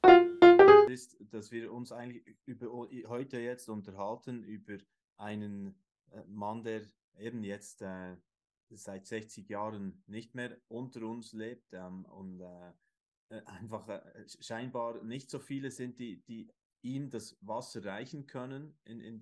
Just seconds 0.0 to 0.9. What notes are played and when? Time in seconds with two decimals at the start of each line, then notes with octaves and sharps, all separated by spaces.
0.04 F#4
0.08 F4
0.42 F4
0.59 G4
0.68 G#4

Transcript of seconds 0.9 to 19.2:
ist, dass wir uns eigentlich über heute jetzt unterhalten über einen äh, Mann, der eben jetzt äh, seit 60 Jahren nicht mehr unter uns lebt ähm, und äh, äh, einfach äh, scheinbar nicht so viele sind, die, die ihm das Wasser reichen können in, in